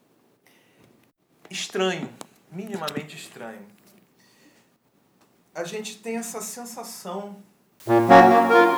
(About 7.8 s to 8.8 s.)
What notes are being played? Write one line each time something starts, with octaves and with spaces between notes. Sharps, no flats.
A#2
F#3 A#3 C#4 F#4
A#3
F4 A#4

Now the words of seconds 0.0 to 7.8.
Estranho, minimamente estranho. A gente tem essa sensação